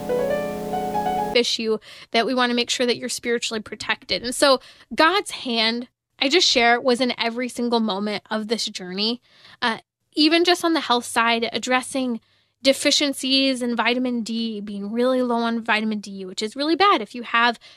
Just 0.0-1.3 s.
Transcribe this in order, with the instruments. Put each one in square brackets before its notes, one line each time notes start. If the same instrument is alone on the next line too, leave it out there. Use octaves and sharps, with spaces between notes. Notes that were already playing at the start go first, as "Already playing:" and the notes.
Already playing: [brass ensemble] F2 D3 G#3
[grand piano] B4
C#5
D5
F#5
G#5
F#5
G#5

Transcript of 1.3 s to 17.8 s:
issue that we want to make sure that you're spiritually protected. And so God's hand, I just share, was in every single moment of this journey. Uh, even just on the health side, addressing deficiencies in vitamin D, being really low on vitamin D, which is really bad if you have